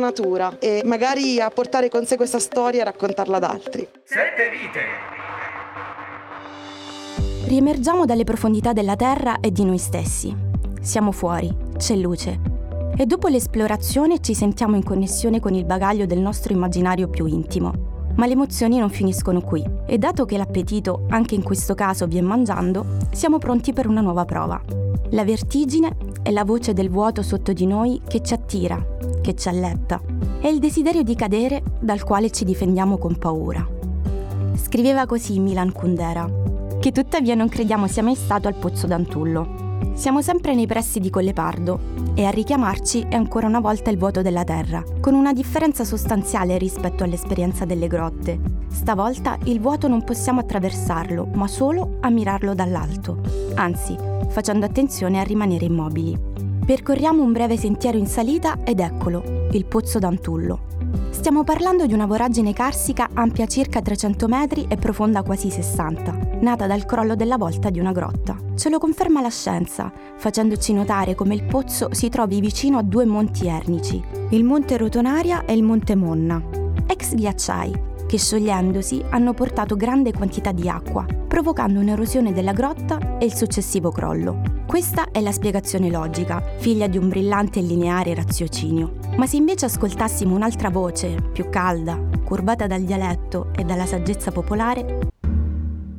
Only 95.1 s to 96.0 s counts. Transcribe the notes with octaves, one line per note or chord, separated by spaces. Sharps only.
D#2 G3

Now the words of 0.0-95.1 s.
natura e magari a portare con sé questa storia e raccontarla ad altri. Sette vite! Riemergiamo dalle profondità della Terra e di noi stessi. Siamo fuori, c'è luce. E dopo l'esplorazione ci sentiamo in connessione con il bagaglio del nostro immaginario più intimo. Ma le emozioni non finiscono qui e dato che l'appetito anche in questo caso viene mangiando, siamo pronti per una nuova prova. La vertigine è la voce del vuoto sotto di noi che ci attira, che ci alletta. È il desiderio di cadere dal quale ci difendiamo con paura. Scriveva così Milan Kundera, che tuttavia non crediamo sia mai stato al Pozzo d'Antullo. Siamo sempre nei pressi di Collepardo e a richiamarci è ancora una volta il vuoto della terra, con una differenza sostanziale rispetto all'esperienza delle grotte. Stavolta il vuoto non possiamo attraversarlo, ma solo ammirarlo dall'alto, anzi, facendo attenzione a rimanere immobili. Percorriamo un breve sentiero in salita ed eccolo, il Pozzo d'Antullo. Stiamo parlando di una voragine carsica ampia circa 300 metri e profonda quasi 60, nata dal crollo della volta di una grotta. Ce lo conferma la scienza, facendoci notare come il pozzo si trovi vicino a due monti ernici, il Monte Rotonaria e il Monte Monna, ex ghiacciai, che sciogliendosi hanno portato grande quantità di acqua, provocando un'erosione della grotta e il successivo crollo. Questa è la spiegazione logica, figlia di un brillante e lineare raziocinio. Ma se invece ascoltassimo un'altra voce, più calda, curvata dal dialetto e dalla saggezza popolare,